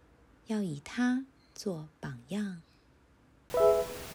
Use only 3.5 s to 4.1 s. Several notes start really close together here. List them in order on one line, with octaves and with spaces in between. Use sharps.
B4 E5 G#4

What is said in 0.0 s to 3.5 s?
要以他做榜样。